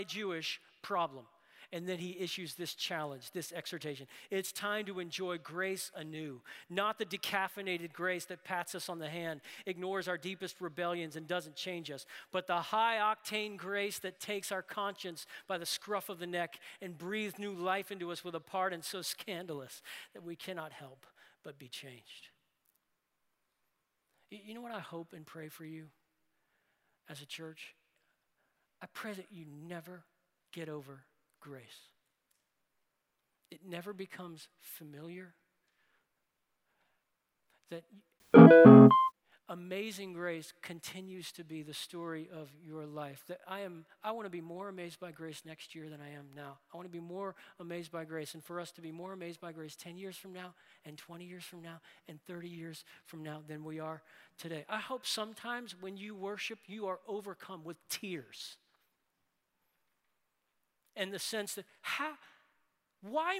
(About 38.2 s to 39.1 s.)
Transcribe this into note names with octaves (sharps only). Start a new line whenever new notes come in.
E3 A#3 C#4 G#4 A#4
E4 B4
C3 A3 C4 G#4
C6